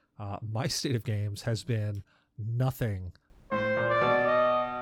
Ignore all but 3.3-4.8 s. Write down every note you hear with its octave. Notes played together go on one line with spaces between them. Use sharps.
A2 C5
A#2
D5
B2
D#5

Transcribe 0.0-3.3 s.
Uh, my State of Games has been nothing